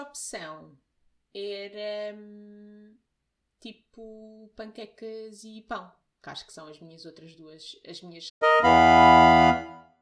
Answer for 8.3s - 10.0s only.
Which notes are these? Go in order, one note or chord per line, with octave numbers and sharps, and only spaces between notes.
A#4 D#5
E2 E3 B3 F5 B5